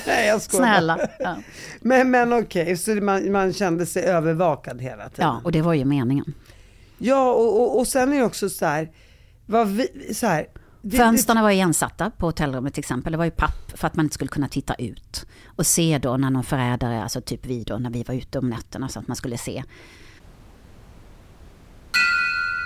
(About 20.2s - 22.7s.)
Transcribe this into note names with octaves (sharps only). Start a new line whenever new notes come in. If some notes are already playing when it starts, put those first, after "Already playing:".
F6 F#6 B6 D#7 E7